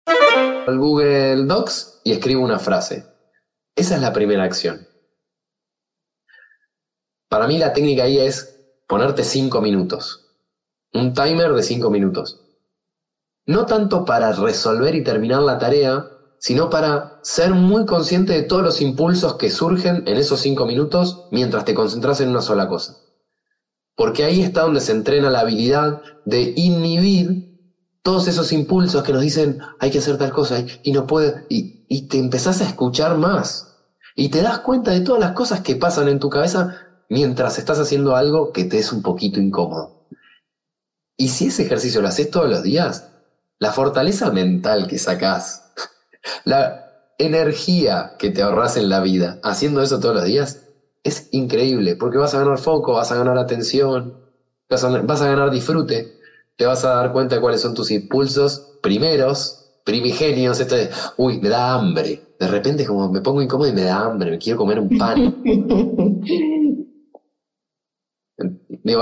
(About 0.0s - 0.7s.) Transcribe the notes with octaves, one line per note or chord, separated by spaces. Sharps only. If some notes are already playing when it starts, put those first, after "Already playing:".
E4
B4
D5
A#4
C4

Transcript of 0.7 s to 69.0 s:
el Google Docs y escribo una frase. Esa es la primera acción. Para mí la técnica ahí es ponerte cinco minutos. Un timer de cinco minutos. No tanto para resolver y terminar la tarea, sino para ser muy consciente de todos los impulsos que surgen en esos cinco minutos mientras te concentras en una sola cosa. Porque ahí está donde se entrena la habilidad de inhibir todos esos impulsos que nos dicen hay que hacer tal cosa y no puede, y, te empezás a escuchar más y te das cuenta de todas las cosas que pasan en tu cabeza mientras estás haciendo algo que te es un poquito incómodo. Y si ese ejercicio lo haces todos los días, la fortaleza mental que sacás, la energía que te ahorras en la vida haciendo eso todos los días, es increíble, porque vas a ganar foco, vas a ganar atención, vas a, vas a ganar disfrute, te vas a dar cuenta de cuáles son tus impulsos primeros, primigenios, esto uy, me da hambre. De repente como me pongo incómodo y me da hambre, me quiero comer un pan. Digo,